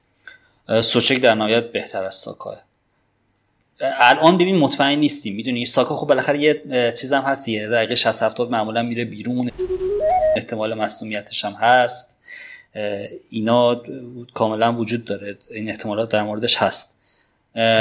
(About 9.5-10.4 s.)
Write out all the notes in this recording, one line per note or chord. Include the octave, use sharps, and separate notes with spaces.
F#4
F#4
F#4
G#4
D#5
F#5
D#5